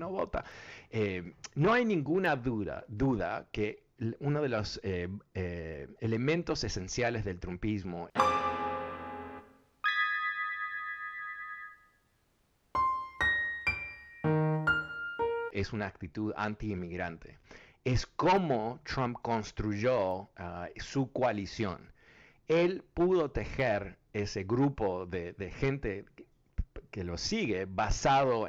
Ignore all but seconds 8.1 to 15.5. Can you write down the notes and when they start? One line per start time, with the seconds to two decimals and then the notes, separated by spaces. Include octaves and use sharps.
8.15 F1 E2 C4 G#4 D6
9.84 D#6 G#6 A6 B6
12.75 C6
13.21 A#6
13.67 D7
14.24 D#3
14.67 F6
15.19 A#4